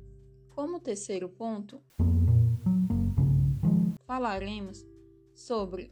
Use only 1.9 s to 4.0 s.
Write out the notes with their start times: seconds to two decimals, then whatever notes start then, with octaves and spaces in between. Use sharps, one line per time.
1.99 F2 A#3 B3
2.28 A#2
2.66 F#3
2.90 F#1 A#3
3.17 B1 G2 C#3 C#4
3.63 D#3 F3 G#3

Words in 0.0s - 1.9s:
Como terceiro ponto,